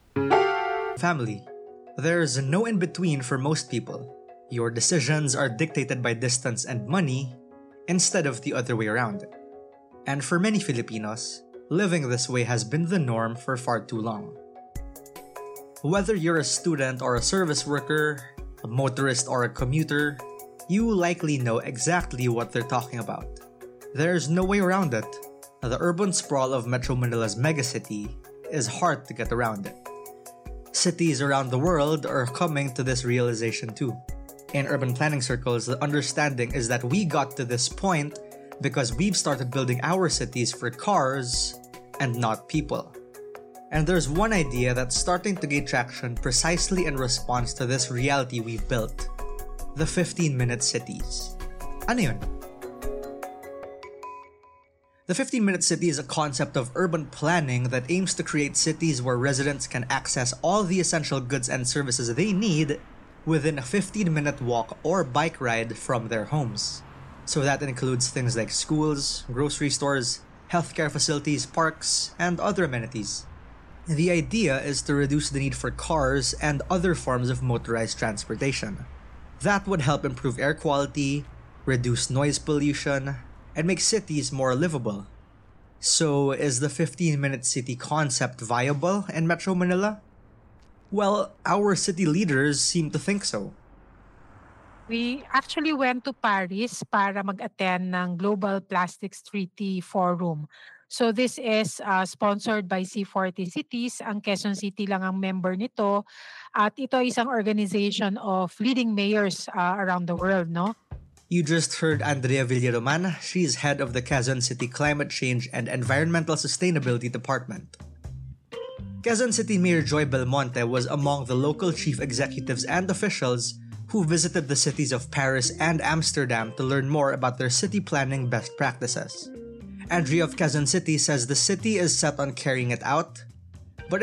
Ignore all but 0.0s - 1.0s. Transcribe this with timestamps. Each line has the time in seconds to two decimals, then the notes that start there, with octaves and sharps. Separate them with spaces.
0.16 C#3
0.30 F#4 G4 A4 F5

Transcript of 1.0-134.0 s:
family. There's no in between for most people. Your decisions are dictated by distance and money instead of the other way around. And for many Filipinos, living this way has been the norm for far too long. Whether you're a student or a service worker, a motorist or a commuter, you likely know exactly what they're talking about. There's no way around it. The urban sprawl of Metro Manila's megacity is hard to get around it. Cities around the world are coming to this realization too. In urban planning circles, the understanding is that we got to this point because we've started building our cities for cars and not people. And there's one idea that's starting to gain traction precisely in response to this reality we've built the 15 minute cities. Ano yun? The 15 minute city is a concept of urban planning that aims to create cities where residents can access all the essential goods and services they need within a 15 minute walk or bike ride from their homes. So that includes things like schools, grocery stores, healthcare facilities, parks, and other amenities. The idea is to reduce the need for cars and other forms of motorized transportation. That would help improve air quality, reduce noise pollution, and make cities more livable. So, is the 15 minute city concept viable in Metro Manila? Well, our city leaders seem to think so. We actually went to Paris para mag-attend ng Global Plastics Treaty Forum. So this is uh, sponsored by C40 Cities. Ang Quezon City lang ang member nito. At ito ay isang organization of leading mayors uh, around the world, no? You just heard Andrea Villaroman. She's head of the Quezon City Climate Change and Environmental Sustainability Department. Quezon City Mayor Joy Belmonte was among the local chief executives and officials who visited the cities of Paris and Amsterdam to learn more about their city planning best practices. Andrea of Quezon City says the city is set on carrying it out, but